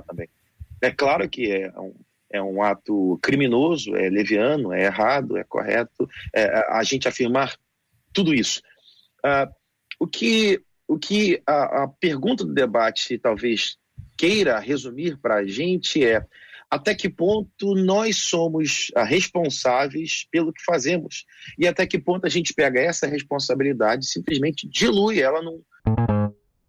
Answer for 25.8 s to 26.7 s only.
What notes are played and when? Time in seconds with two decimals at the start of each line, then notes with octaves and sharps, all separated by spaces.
25.87 A2
25.98 A#2
26.09 G#2